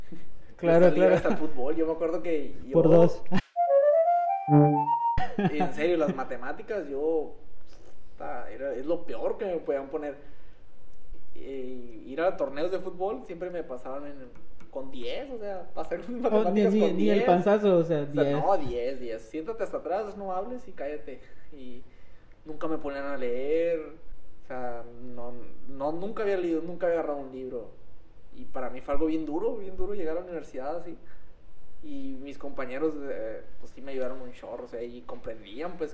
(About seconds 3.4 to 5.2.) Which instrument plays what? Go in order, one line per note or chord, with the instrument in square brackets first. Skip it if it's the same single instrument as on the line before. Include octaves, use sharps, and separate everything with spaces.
[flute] F5
C#5
D5
E5
F5
G5
[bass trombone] D3 [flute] G5
[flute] G5
A5
A#5
A#5